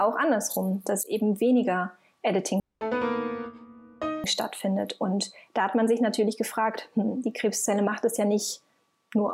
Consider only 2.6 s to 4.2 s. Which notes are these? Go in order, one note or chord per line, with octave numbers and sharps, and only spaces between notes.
A3 A4
B3 B4
A#3 A#4
D#4 D#5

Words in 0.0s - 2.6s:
auch andersrum, dass eben weniger Editing